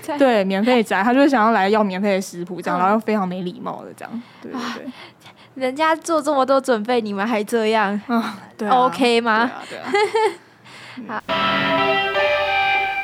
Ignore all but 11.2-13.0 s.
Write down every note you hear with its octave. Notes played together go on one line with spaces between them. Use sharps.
G3 C#4 E5
G4
G4 D5 G#5
G5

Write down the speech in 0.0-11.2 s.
对免费仔，他就会想要来要免费的食谱这样，嗯、然后又非常没礼貌的这样，对对对。人家做这么多准备，你们还这样，嗯，对、啊、OK 吗？对啊，对啊。